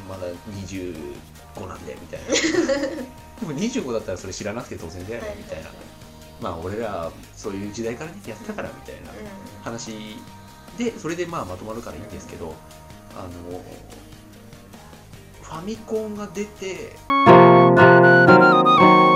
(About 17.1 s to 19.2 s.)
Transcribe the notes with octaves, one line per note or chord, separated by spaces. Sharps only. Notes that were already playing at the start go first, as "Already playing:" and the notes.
Already playing: C#4 C#6
C3 F3 A#3 F4
C3 F3 A#3 F4 F#6
F#6
D#3 F#3 C4 F6
F6
D#6
D#6
D#3 F#3 C4 C#6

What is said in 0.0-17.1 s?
まだ25なんでみたいな。でも25だったらそれ知らなくて当然だよねみたいな。まあ俺らそういう時代からねやってたからみたいなうん。話。でそれでまあまとまるからいいんですけどあのファミコンが出て